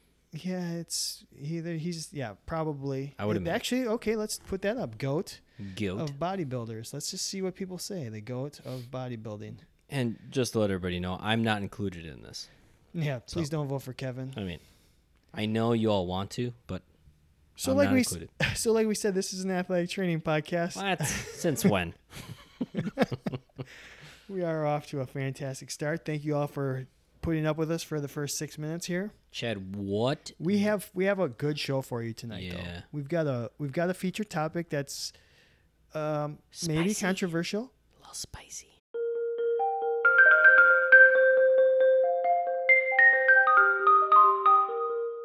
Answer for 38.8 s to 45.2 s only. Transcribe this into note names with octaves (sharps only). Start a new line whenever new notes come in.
A#4
A#4
A#4
G5
A#4
C5 F6
G6
D#5
F6
C5 G6
F6
C5
C5 G6
C5
C5
C5
C5
F5
F5
C5
C5 C7
G5
A#6
C5
G6
G5
D#6
G4 F6
G4
D#6
D#5
D#6
C6
G4
G5 D#6
A#4
A#4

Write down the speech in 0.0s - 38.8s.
Yeah, it's either he's yeah probably. I would actually okay. Let's put that up. Goat Goat. of bodybuilders. Let's just see what people say. The goat of bodybuilding. and just to let everybody know, I'm not included in this. Yeah, please So- don't vote for Kevin. I mean, I know you all want to, but So I'm like we included. so like we said, this is an athletic training podcast. what? Since when? We are off to a fantastic start. Thank you all for putting up with us for the first six minutes here. Chad, what? We have we have a good show for you tonight. Yeah. Though. We've got a we've got a feature topic that's um, maybe Spicy. controversial, A little spicy.